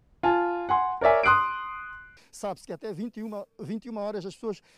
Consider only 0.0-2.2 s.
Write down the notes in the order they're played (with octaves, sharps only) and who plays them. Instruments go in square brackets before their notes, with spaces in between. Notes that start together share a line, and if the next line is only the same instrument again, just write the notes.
[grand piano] F4 G#5 A5
F#5 G#5 C6
A#4 C#5 D5 E5 G#5
C6 D#6 F#6 C7 D7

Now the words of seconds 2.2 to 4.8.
Sabe-se que até 21, 21 horas as pessoas